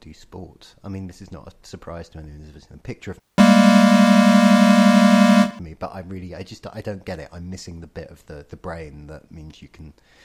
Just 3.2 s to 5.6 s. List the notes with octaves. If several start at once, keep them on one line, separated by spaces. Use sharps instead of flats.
G3 G#3 A#3